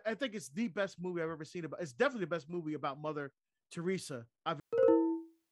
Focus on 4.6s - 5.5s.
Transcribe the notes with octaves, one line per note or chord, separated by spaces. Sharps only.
A#4
C5
A#4
E4